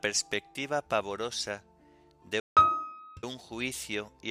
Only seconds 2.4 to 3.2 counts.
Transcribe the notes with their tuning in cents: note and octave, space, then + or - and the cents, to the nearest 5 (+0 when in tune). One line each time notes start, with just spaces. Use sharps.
D#6 +25